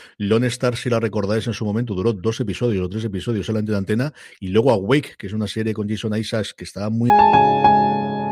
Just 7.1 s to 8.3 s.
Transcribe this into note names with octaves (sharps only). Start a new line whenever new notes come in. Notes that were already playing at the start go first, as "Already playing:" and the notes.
Already playing: G#3 G#5
A5
C#3 G#5
G#3 G#5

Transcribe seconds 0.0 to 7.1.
Lone Star, si la recordáis en su momento, duró dos episodios o tres episodios solamente de antena, y luego Awake, que es una serie con Jason Isaacs que estaba muy